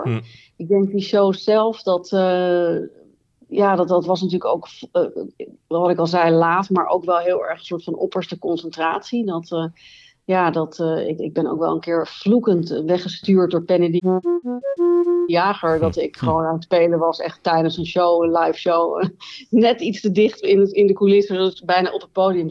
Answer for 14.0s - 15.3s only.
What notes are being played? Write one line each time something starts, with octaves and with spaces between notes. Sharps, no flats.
F#3
F4
B3
C#5
F4
F4